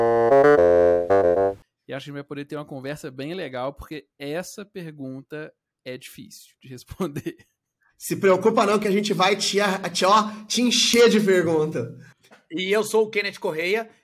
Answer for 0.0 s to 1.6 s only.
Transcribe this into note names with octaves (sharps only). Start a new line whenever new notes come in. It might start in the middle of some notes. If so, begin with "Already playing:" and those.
Already playing: A#2
C#3
D3
F2
G2
F2
G2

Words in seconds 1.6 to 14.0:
E acho que vai poder ter uma conversa bem legal, porque essa pergunta é difícil de responder. Se preocupa não que a gente vai te, te, ó, te encher de pergunta. E eu sou o Kenneth Correia.